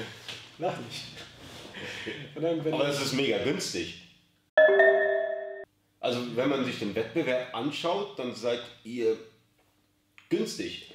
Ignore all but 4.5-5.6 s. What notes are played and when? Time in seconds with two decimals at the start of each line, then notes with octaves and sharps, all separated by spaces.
4.57 D#5
4.68 G4
4.79 E5